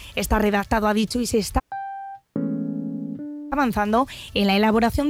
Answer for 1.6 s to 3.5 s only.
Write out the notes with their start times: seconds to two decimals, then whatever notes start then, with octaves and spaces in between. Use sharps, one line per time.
1.72 G5
2.36 E3 G#3 A3 B3 C#4
3.19 D4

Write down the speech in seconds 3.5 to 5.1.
avanzando en la elaboración